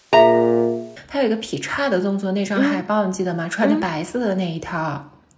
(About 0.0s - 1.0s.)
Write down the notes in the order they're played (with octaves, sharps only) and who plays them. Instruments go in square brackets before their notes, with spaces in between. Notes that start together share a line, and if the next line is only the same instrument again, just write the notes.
[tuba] A#2 [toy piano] G#4 E5 F5 [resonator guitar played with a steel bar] A#5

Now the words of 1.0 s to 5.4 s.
她有一个劈叉的动作，那张海报、你记得吗？穿的白色的那一套。